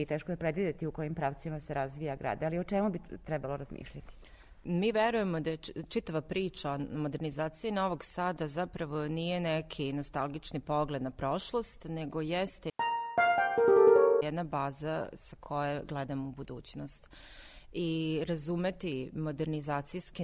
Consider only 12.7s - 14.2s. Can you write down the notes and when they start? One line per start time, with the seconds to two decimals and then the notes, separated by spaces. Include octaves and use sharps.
12.79 A#5
13.18 F5
13.38 G5
13.58 A#4
13.68 G4
13.76 A4
13.87 A#4
13.96 C#5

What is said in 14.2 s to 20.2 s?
jedna baza sa koje gledamo u budućnost i razumeti modernizacijske